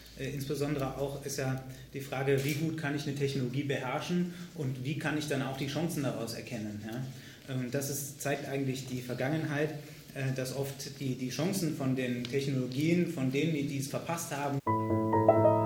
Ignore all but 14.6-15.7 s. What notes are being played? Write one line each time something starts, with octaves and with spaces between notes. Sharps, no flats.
A2 B5
A2
A2 A#5
E5
A2
D#5